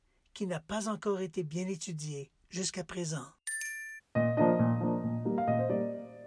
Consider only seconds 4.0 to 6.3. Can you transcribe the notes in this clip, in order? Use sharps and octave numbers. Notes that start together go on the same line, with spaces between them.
A#2 D#5
F3 A#3 D4 D#5
A#2
F3 A#3 D4
A#2
G3 A#3
F5
A#2 D#5
C5
G3 A#3 D5